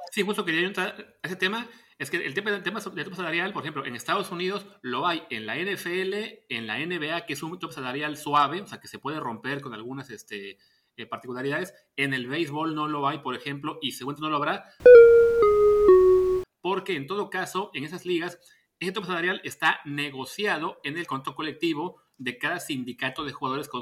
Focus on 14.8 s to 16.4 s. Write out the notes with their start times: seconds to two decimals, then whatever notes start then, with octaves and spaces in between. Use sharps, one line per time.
14.86 B4
14.95 A#4
15.42 G#4
15.88 F#4